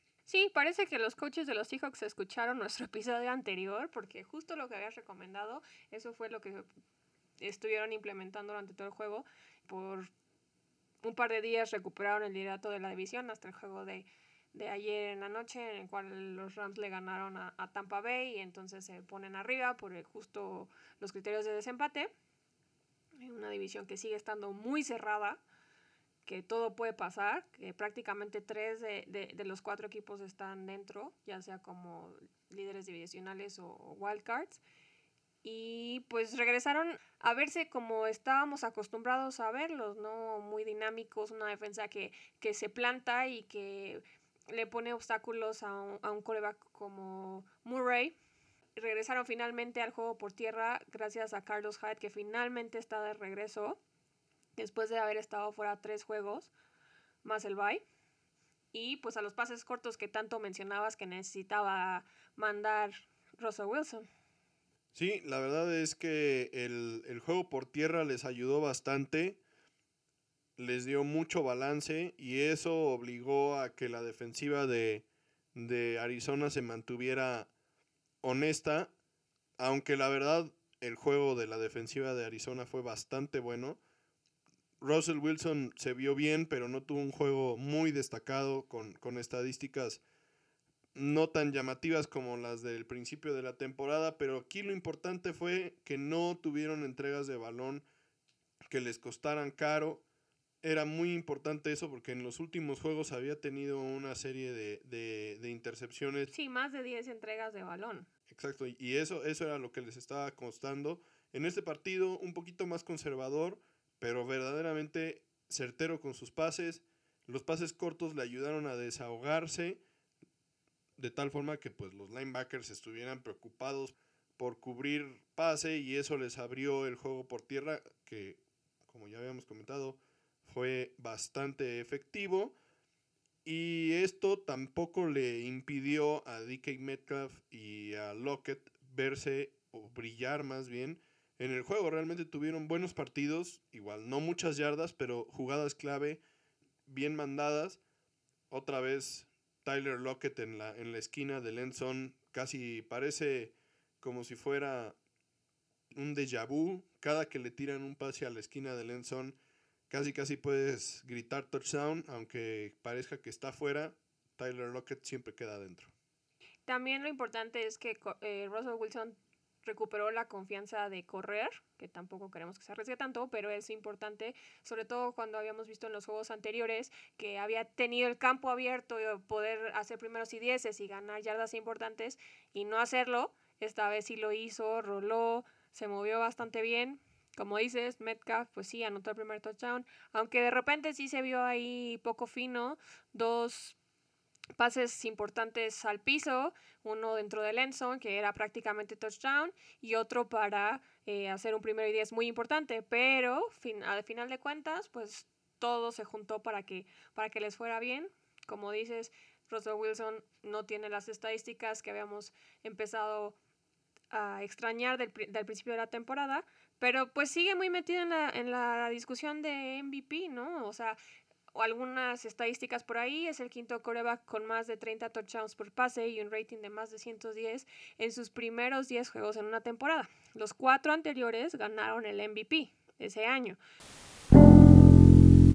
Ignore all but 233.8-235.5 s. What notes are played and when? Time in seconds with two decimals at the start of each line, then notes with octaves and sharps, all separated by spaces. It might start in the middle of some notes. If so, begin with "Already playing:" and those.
234.32 F1 B2 D4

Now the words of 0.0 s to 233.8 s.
Sí, parece que los coaches de los Seahawks escucharon nuestro episodio anterior porque justo lo que habías recomendado, eso fue lo que estuvieron implementando durante todo el juego. Por un par de días recuperaron el liderato de la división hasta el juego de de ayer en la noche en el cual los Rams le ganaron a, Tampa Bay y entonces se ponen arriba por justo los criterios de desempate. Una división que sigue estando muy cerrada, que todo puede pasar, que prácticamente tres de, los cuatro equipos están dentro, ya sea como líderes divisionales o, wildcards. Y pues regresaron a verse como estábamos acostumbrados a verlos, ¿no? Muy dinámicos, una defensa que, que se planta y que le pone obstáculos a un, a coreback como Murray. Regresaron finalmente al juego por tierra gracias a Carlos Hyde, que finalmente está de regreso después de haber estado fuera tres juegos, más el bye. Y pues a los pases cortos que tanto mencionabas que necesitaba mandar Russell Wilson. Sí, la verdad es que el, el juego por tierra les ayudó bastante les dio mucho balance y eso obligó a que la defensiva de, Arizona se mantuviera honesta, aunque la verdad el juego de la defensiva de Arizona fue bastante bueno. Russell Wilson se vio bien, pero no tuvo un juego muy destacado con, con estadísticas no tan llamativas como las del principio de la temporada, pero aquí lo importante fue que no tuvieron entregas de balón que les costaran caro era muy importante eso porque en los últimos juegos había tenido una serie de, intercepciones. Sí, más de 10 entregas de balón. Exacto, y eso, eso era lo que les estaba costando. En este partido un poquito más conservador, pero verdaderamente certero con sus pases. Los pases cortos le ayudaron a desahogarse de tal forma que pues los linebackers estuvieran preocupados por cubrir pase y eso les abrió el juego por tierra que como ya habíamos comentado fue bastante efectivo. Y esto tampoco le impidió a DK Metcalf y a Lockett verse o brillar más bien en el juego. Realmente tuvieron buenos partidos, igual no muchas yardas, pero jugadas clave bien mandadas. Otra vez Tyler Lockett en la, en la esquina del Enson casi parece como si fuera un déjà vu. Cada que le tiran un pase a la esquina del Enson casi casi puedes gritar touchdown, aunque parezca que está fuera, Tyler Lockett siempre queda adentro. También lo importante es que eh, Russell Wilson recuperó la confianza de correr, que tampoco queremos que se arriesgue tanto, pero es importante, sobre todo cuando habíamos visto en los juegos anteriores que había tenido el campo abierto y poder hacer primeros y dieces y ganar yardas importantes y no hacerlo. Esta vez sí lo hizo, roló, se movió bastante bien. Como dices, Metcalf, pues sí, anotó el primer touchdown, aunque de repente sí se vio ahí poco fino, dos pases importantes al piso, uno dentro del endzone, que era prácticamente touchdown, y otro para eh, hacer un primero y diez muy importante, pero fin, al final de cuentas, pues todo se juntó para que, para que les fuera bien. Como dices, Russell Wilson no tiene las estadísticas que habíamos empezado a extrañar del, del, principio de la temporada, pero pues sigue muy metido en la, en la discusión de MVP, ¿no? O sea, o algunas estadísticas por ahí, es el quinto coreback con más de 30 touchdowns por pase y un rating de más de 110 en sus primeros 10 juegos en una temporada. Los cuatro anteriores ganaron el MVP ese año.